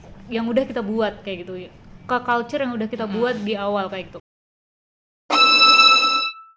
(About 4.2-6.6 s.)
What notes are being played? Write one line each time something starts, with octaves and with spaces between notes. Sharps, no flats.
E6